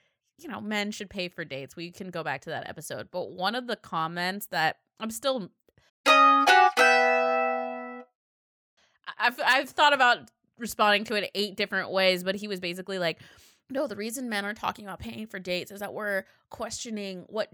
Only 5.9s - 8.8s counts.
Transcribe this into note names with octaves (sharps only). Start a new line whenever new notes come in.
C#4 D#5 D#6
F#4 G4 F#5 G#5
B3 E5 G5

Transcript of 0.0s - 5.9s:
you know, men should pay for dates. We can go back to that episode. But one of the comments that I'm still,